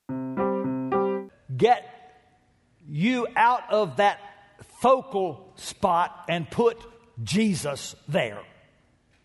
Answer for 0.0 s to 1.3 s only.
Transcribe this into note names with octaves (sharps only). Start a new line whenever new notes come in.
C3
G3 C4 G4
C3
G3 C4 G4